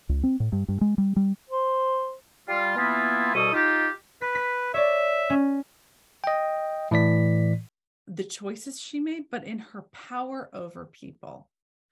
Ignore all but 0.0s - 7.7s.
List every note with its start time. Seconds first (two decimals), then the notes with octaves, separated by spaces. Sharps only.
0.09 C#2
0.23 C4
0.40 A2
0.52 G2
0.68 G2
0.81 G#3
0.98 G3
1.16 G3
1.50 C5
2.49 G3 F4
2.76 E3 A#3 B3 E4 F4
3.34 C2 B2 G3 A4 D#6
3.53 D#4 F4 G4
4.21 B4 B6
4.35 B6
4.74 C#5 D5 E5
5.30 C#4
6.24 D#5 G5
6.91 A2 E3 D5 B6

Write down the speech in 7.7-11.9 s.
the choices she made, but in her power over people.